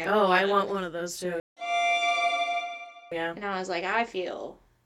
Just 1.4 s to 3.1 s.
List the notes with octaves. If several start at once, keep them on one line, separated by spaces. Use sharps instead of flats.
F5 D6